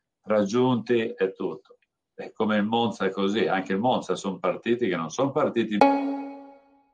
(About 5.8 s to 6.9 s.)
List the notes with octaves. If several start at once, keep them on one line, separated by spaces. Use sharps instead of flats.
C#4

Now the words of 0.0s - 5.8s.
raggiunti e tutto. È come il Monza è così, anche il Monza sono partiti che non sono partiti